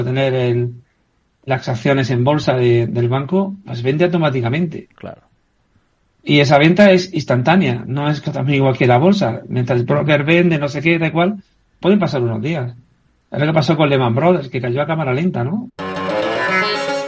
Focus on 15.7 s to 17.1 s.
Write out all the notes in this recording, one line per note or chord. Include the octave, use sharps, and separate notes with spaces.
F#2
F#2
G#2
A2
B2
F#3
G#3
C#4
C#4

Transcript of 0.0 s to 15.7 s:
que tener el, las acciones en bolsa de- del banco, pues vende automáticamente. Claro. Y esa venta es instantánea, no es que también igual que la bolsa. Mientras el broker vende, no sé qué, da igual, pueden pasar unos días. Es lo que pasó con Lehman Brothers, que cayó a cámara lenta, ¿no?